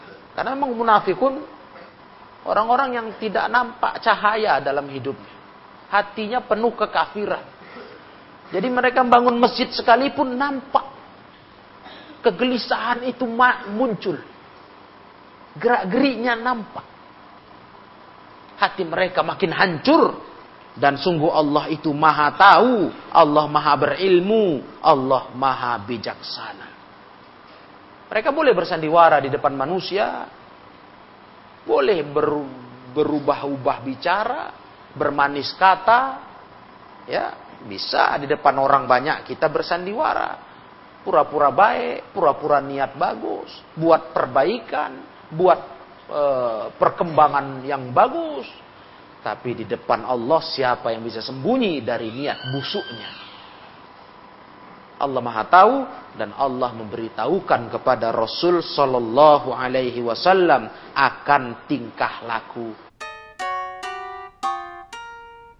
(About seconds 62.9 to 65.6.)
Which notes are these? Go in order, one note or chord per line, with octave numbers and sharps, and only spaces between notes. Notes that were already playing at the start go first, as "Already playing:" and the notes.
A4 D#5
F#4 C#5
F#4 G4 B5
F4 G5 C#6 D#6
A#4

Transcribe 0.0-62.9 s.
Karena memang munafikun Orang-orang yang tidak nampak cahaya dalam hidupnya. Hatinya penuh kekafiran. Jadi mereka bangun masjid sekalipun nampak. Kegelisahan itu muncul. Gerak-geriknya nampak. Hati mereka makin hancur. Dan sungguh Allah itu maha tahu. Allah maha berilmu. Allah maha bijaksana. Mereka boleh bersandiwara di depan manusia boleh ber, berubah-ubah bicara, bermanis kata, ya bisa di depan orang banyak kita bersandiwara, pura-pura baik, pura-pura niat bagus, buat perbaikan, buat e, perkembangan yang bagus. Tapi di depan Allah siapa yang bisa sembunyi dari niat busuknya? Allah Maha tahu dan Allah memberitahukan kepada Rasul Shallallahu Alaihi Wasallam akan tingkah laku